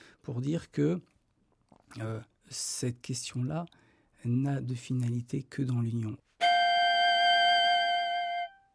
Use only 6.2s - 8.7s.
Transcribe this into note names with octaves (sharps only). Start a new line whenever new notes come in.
F5 G5 G6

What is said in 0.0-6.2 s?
pour dire que euh, cette question-là n'a de finalité que dans l'union.